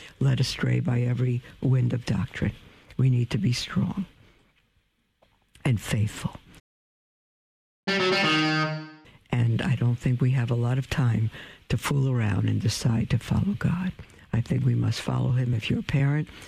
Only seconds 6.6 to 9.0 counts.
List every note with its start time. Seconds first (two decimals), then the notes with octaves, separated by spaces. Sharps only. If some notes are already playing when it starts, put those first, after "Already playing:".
7.88 G3
8.00 F#3
8.12 G3
8.24 D#3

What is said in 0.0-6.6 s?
led astray by every wind of doctrine. We need to be strong and faithful.